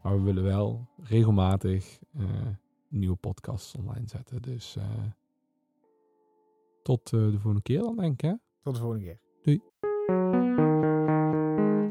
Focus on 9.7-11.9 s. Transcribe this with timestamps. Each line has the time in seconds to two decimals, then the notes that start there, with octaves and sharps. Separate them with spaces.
9.83 G#4
10.09 F#3
10.33 B3
10.58 D#3
10.83 D#3
11.08 D#3
11.33 D#3
11.58 G#3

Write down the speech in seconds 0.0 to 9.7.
Maar we willen wel regelmatig eh, nieuwe podcasts online zetten. Dus tot de volgende keer dan, denk ik. Hè? Tot de volgende keer.